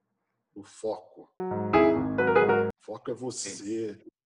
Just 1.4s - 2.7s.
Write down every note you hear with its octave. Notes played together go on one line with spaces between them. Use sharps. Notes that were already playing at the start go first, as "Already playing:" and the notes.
Already playing: F#3
G#2
G#1 E4 G#4
G#1
F#3 B4
A#4
G#4 B4
G#2
F#4 A#4